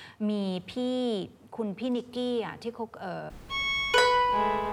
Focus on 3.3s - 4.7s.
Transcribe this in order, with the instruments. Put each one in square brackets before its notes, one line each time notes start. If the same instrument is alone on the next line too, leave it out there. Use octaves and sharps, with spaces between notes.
[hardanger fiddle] C#6
[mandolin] B4 B5
[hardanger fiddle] G#3 A3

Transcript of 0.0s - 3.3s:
มีพี่คุณพี่นิกกี้อะที่เขาเอ่